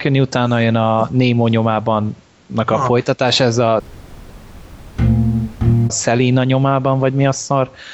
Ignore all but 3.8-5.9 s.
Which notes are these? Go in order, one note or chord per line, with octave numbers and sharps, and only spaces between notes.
D2 A#2
G2 A#2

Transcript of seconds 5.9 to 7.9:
Selina nyomában, vagy mi a szar,